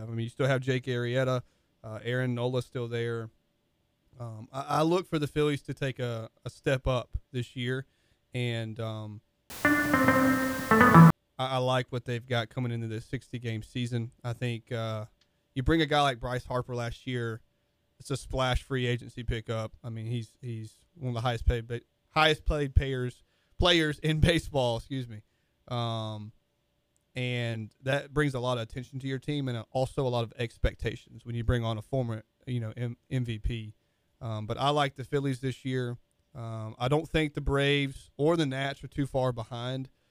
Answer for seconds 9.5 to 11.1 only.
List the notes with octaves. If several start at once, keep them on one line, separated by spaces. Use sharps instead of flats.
D4
C4
C4
A3
B3
E3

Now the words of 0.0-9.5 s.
I mean, you still have Jake Arrieta, uh, Aaron Nola still there. Um, I, I, look for the Phillies to take a, a step up this year, and um,